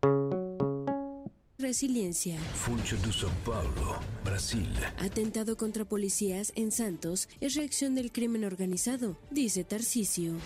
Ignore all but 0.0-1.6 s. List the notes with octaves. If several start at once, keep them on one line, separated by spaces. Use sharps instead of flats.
C#3
F#3
C#3
C#4